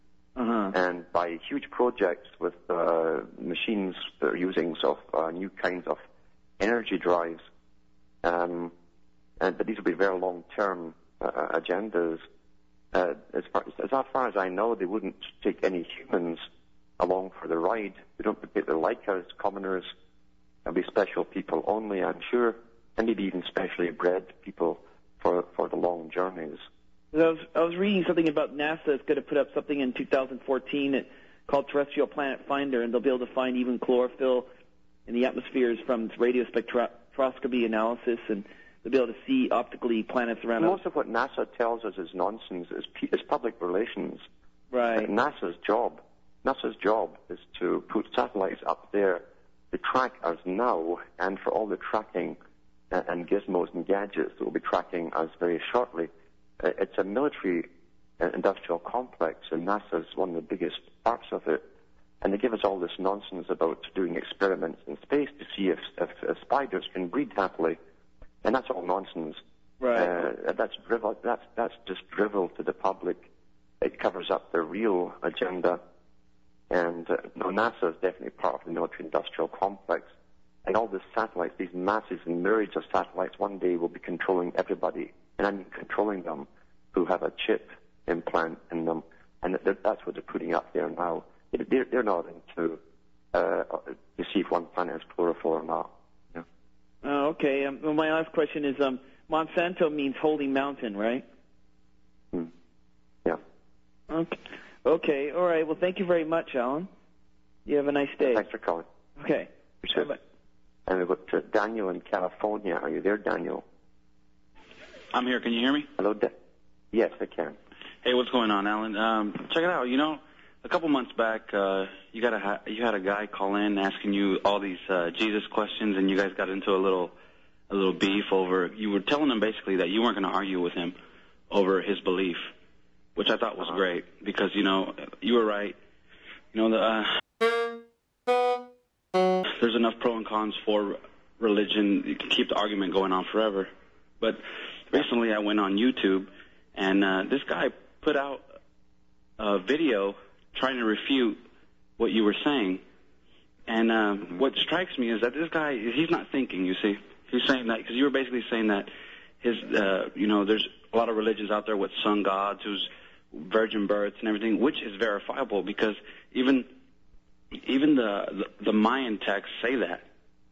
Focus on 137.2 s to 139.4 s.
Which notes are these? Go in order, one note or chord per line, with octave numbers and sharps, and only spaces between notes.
A#3
B3
F#3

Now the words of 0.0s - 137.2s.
uh-huh. and by huge projects with uh, machines that are using sort of uh, new kinds of energy drives. Um, and but these will be very long-term uh, agendas. Uh, as, far, as far as I know, they wouldn't take any humans along for the ride. They don't particularly like us, commoners. There'll be special people only, I'm sure, and maybe even specially bred people for for the long journeys. I was, I was reading something about NASA is going to put up something in 2014 called Terrestrial Planet Finder, and they'll be able to find even chlorophyll in the atmospheres from radio spectroscopy analysis, and they'll be able to see optically planets around us. Most of what NASA tells us is nonsense. Is, is public relations. Right. NASA's job, NASA's job is to put satellites up there to track us now, and for all the tracking and, gizmos and gadgets that will be tracking us very shortly. Uh, it's a military uh, industrial complex, and NASA's one of the biggest parts of it. And they give us all this nonsense about doing experiments in space to see if, if, if spiders can breed happily, and that's all nonsense. Right. Uh, that's drivel. That's that's just drivel to the public. It covers up the real agenda. And uh, no, NASA is definitely part of the military-industrial complex. And all these satellites, these masses and myriads of satellites, one day will be controlling everybody, and I mean controlling them, who have a chip implant in them, and that's what they're putting up there now. They're, they're not into uh, to see if one planet has chlorophyll or not. Yeah. Oh, okay. Um, well, my last question is um, Monsanto means holy mountain, right? Hmm. Yeah. Okay. Okay. All right. Well, thank you very much, Alan. You have a nice day. Thanks for calling. Okay. You too. And we've got Daniel in California. Are you there, Daniel? I'm here. Can you hear me? Hello, da- Yes, I can. Hey, what's going on, Alan? Um, check it out. You know, a couple months back, uh, you got a ha- you had a guy call in asking you all these uh, Jesus questions, and you guys got into a little a little beef over. You were telling him basically that you weren't going to argue with him over his belief, which I thought was great because you know you were right. You know, the, uh,